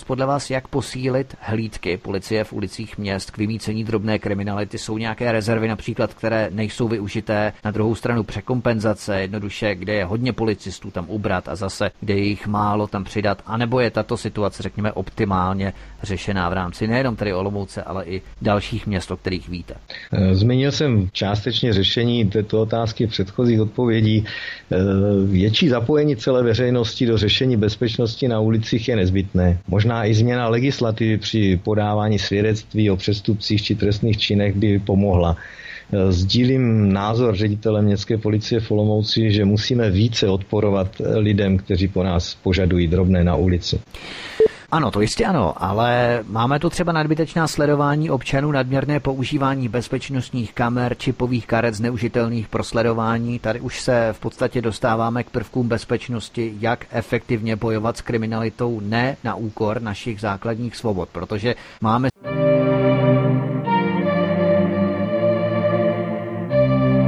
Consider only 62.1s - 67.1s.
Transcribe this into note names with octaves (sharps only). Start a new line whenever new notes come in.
C2 C3 D#3 G3 D5
G2 F3 A#4
D5
D5
D5
A2 F3
C2 C3 G3 D5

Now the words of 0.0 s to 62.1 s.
podle vás, jak posílit hlídky policie v ulicích měst k vymícení drobné kriminality? Jsou nějaké rezervy například, které nejsou využité? Na druhou stranu překompenzace, jednoduše, kde je hodně policistů, tam ubrat a zase, kde je jich málo, tam přidat? A nebo je tato situace, řekněme, optimálně řešená v rámci nejenom tedy Olomouce, ale i dalších měst, o kterých víte? Zmínil jsem částečně řešení této otázky v předchozích odpovědích odpovědí. Eh, větší zapojení celé veřejnosti do řešení bezpečnosti na ulicích je nezbytné. Možná i změna legislativy při podávání svědectví o přestupcích či trestných činech by pomohla. Eh, sdílím názor ředitele městské policie v Olomouci, že musíme více odporovat lidem, kteří po nás požadují drobné na ulici. Ano, to jistě ano, ale máme tu třeba nadbytečná sledování občanů, nadměrné používání bezpečnostních kamer, čipových karet zneužitelných pro sledování. Tady už se v podstatě dostáváme k prvkům bezpečnosti, jak efektivně bojovat s kriminalitou, ne na úkor našich základních svobod, protože máme